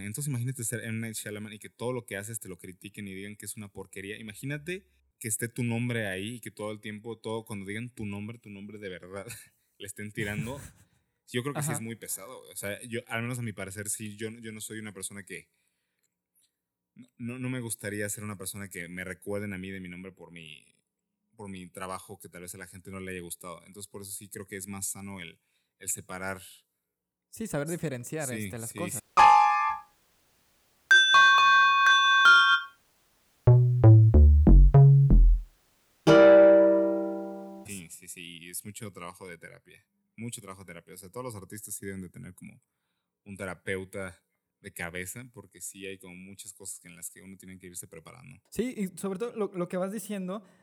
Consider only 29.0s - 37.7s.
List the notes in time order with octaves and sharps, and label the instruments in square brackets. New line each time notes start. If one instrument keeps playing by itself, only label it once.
[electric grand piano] G#5 A5 C6 D6 D#6
[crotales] G6
C#6
C#6
G6
F6
[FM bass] B2
A2
D2
F#1
C#3
E1
[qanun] G3 E4 A#4 D5